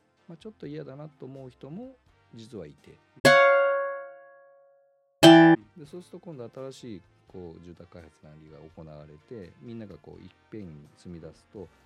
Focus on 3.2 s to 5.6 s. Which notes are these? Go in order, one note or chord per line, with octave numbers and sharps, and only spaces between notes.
C#5 F5 F#5
E3 D5 G5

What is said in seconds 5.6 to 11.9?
でそうすると今度新しいこう住宅開発なりが行われてみんながこういっぺんに住み出すと